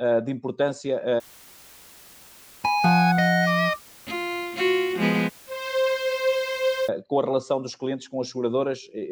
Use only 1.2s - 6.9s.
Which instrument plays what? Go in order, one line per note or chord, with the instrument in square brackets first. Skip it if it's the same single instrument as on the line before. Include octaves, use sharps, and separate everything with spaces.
[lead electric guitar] G#5 [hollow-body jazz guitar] B5
[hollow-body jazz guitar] F3 [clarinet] F#5
[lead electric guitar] D#5
[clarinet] D6
[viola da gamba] F4
F4 F#4
F3 G#3 B3
[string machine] C5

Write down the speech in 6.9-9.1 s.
com a relação dos clientes com as seguradoras,